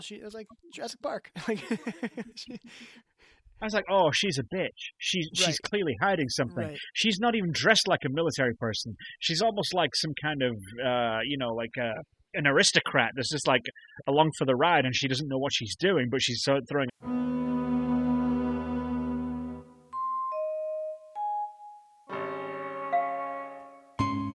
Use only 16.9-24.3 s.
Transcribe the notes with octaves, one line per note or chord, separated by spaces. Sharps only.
D#2 B3
C6
D#5
G#5
G#1 G3 C#4
F5
G#2 C#4 C6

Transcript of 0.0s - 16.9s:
She it was like Jurassic Park. like, she, I was like, oh, she's a bitch. She's she's clearly hiding something. right. She's not even dressed like a military person. She's almost like some kind of, uh, you know, like a, an aristocrat that's just like along for the ride, and she doesn't know what she's doing, but she's so throwing